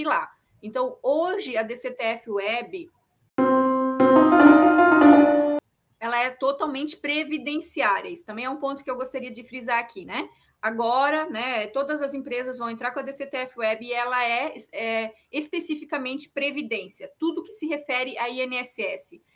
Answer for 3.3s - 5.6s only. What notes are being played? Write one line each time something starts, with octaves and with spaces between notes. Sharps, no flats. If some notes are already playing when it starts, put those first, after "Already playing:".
C4
C4
D#4
F4
D4
D#4
F4
F4
D#4
D4
D4